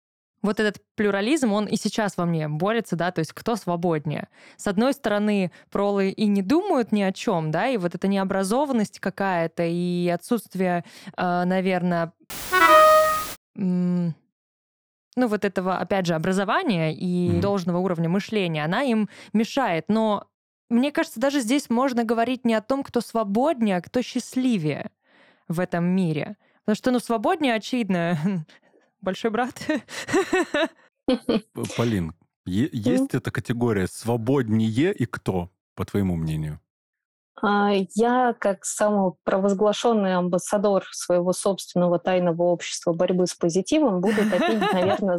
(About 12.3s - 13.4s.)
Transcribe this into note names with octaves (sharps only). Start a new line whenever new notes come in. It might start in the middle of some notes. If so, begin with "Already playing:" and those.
F#4
E4
D#5